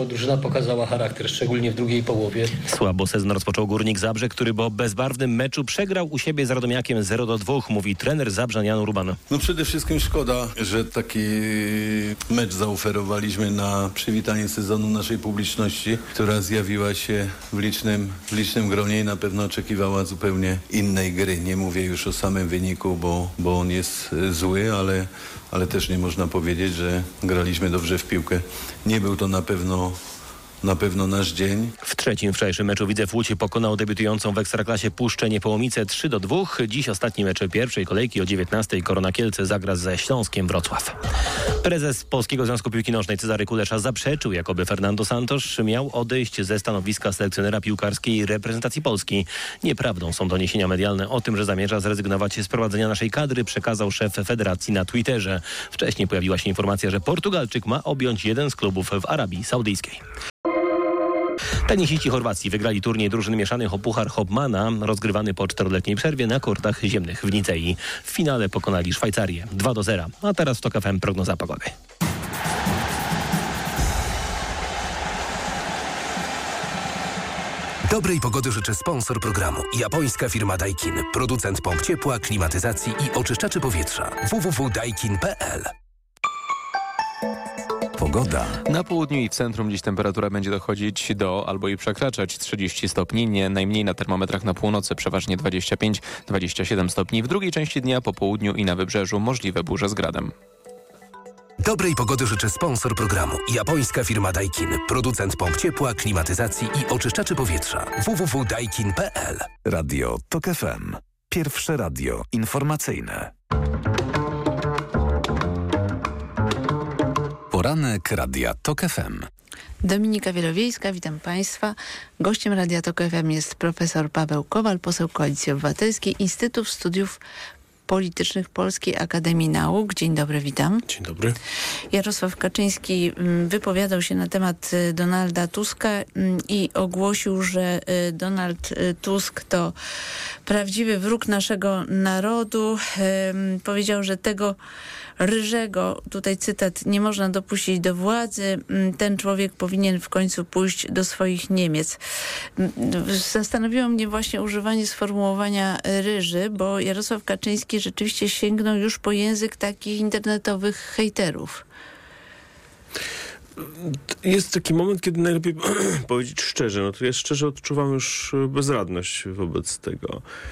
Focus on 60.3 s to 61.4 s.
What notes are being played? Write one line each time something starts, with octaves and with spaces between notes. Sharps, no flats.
E4 F4 C5 D#5 C6